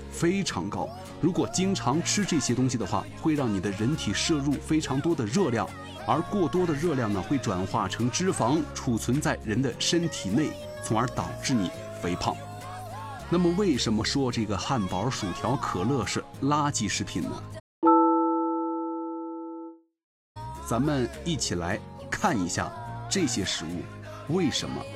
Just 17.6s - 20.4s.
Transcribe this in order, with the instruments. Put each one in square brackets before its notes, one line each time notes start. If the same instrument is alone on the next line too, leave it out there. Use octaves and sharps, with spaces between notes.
[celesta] E4 B4 A5 E6